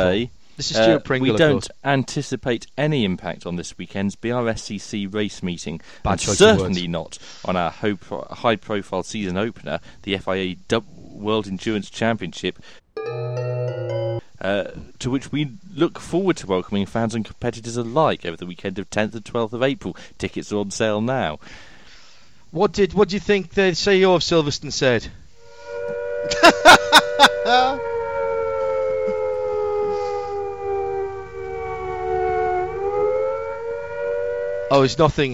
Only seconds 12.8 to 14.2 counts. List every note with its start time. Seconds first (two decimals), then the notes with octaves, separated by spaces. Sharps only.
12.97 A4
13.06 B2 A#4
13.37 B4
13.68 A#2 C5
13.89 C#5